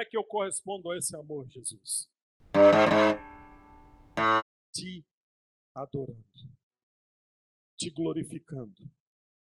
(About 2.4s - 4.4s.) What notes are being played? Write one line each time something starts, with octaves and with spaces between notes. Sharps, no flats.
G2
G#2
A2
G#2
A2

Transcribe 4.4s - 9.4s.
Te adorando, te glorificando,